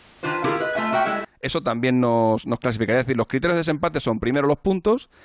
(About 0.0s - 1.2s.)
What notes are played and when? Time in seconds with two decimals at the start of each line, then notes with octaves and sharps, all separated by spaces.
0.23 D#3 D4 F4 B4 C5
0.44 E4 F4 G4 G#4 A#4
0.60 B4 D#5
0.75 A3 F4 E5 G#5
0.92 A#3 F#4 E5 G5
1.05 G3 G#3 E4 A4 E5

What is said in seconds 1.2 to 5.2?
eso también nos, nos clasificaría. Es decir, los criterios de desempate son primero los puntos,